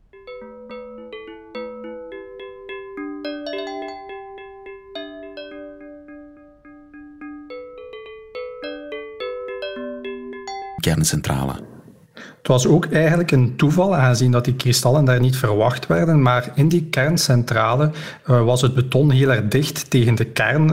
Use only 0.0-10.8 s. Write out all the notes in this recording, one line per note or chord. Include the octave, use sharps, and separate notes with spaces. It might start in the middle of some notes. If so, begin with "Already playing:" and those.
G4
B4
A3
A3 B4
E4
A4
E4
A3 B4
E4
G4
G4
G4
D4
D4 D5
E5
G4
E5
G5
G4
G5
G4
G4
G4
D4 E5
G4
D5
D4
D4
D4
D4
D4
D4
D4
A4 B4
A4
A4
A4
A4 B4
D4 D5
A4
G4 B4
G4
D5
B3
G4
G4
G5
G4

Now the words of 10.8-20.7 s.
kerncentrale. Het was ook eigenlijk een toeval, aangezien dat die kristallen daar niet verwacht werden. Maar in die kerncentrale uh, was het beton heel erg dicht tegen de kern.